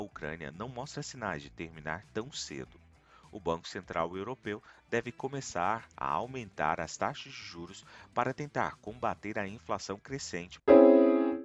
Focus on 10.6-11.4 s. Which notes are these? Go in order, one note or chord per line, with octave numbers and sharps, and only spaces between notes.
C4 C#4 E4 G#4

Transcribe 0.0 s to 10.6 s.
Ucrânia não mostra sinais de terminar tão cedo. O Banco Central Europeu deve começar a aumentar as taxas de juros para tentar combater a inflação crescente